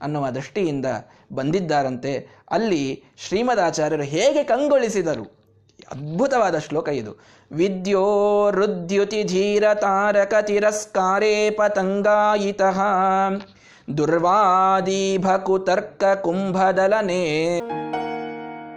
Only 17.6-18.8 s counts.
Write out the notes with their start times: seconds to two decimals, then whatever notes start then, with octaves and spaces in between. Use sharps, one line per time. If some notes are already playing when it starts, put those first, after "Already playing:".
Already playing: A#3
17.69 D#3 G#5
17.93 A#3 F#5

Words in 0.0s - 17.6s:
ಅನ್ನುವ ದೃಷ್ಟಿಯಿಂದ ಬಂದಿದ್ದಾರಂತೆ, ಅಲ್ಲಿ ಶ್ರೀಮದಾಚಾರ್ಯರು ಹೇಗೆ ಕಂಗೊಳಿಸಿದರು? ಅದ್ಭುತವಾದ ಶ್ಲೋಕ ಇದು. ವಿದ್ಯೋ ರುದ್ಯುತಿ ಧೀರ ತಾರಕ ತಿರಸ್ಕಾರೇ ಪತಂಗಾಯಿತ. ದುರ್ವಾದೀಭಕುತರ್ಕ ಕುಂಭದಲನೆ